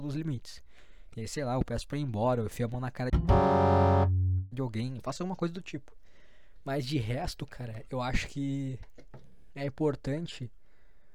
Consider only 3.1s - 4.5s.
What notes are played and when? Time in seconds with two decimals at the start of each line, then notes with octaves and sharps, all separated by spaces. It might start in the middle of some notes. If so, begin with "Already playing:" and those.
3.13 E3 F4
3.29 F#2 C#3 F#3 G3 C#4